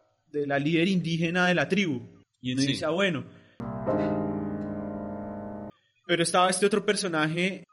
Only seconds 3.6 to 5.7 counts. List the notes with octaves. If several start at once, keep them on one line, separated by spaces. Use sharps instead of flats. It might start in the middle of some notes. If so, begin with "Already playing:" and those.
Already playing: C2 A#2 G3
G2 D#3 G#3 C4 D#4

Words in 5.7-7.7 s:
Pero estaba este otro personaje.